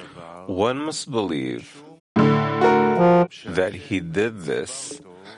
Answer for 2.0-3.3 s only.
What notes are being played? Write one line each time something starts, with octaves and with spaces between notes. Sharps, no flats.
A2 D3
F#4 A#4
F3